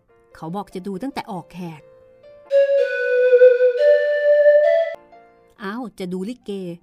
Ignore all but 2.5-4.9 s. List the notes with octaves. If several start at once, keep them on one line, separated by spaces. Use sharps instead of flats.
C#5
B4
D5
E5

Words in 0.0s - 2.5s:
เขาบอกจะดูตั้งแต่ออกแขก